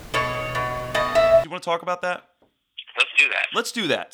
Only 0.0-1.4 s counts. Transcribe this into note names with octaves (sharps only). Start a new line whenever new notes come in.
B2 C#5
B2
B2 D#5
E5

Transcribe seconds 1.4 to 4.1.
You want to talk about that? Let's do that. Let's do that.